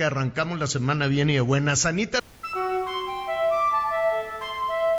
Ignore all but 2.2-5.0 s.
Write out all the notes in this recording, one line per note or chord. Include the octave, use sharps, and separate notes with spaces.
E6
F#4
C6
G5
E5
D6
A5
E5
A4
C6
E5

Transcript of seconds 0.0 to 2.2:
arrancamos la semana bien y de buenas. Anita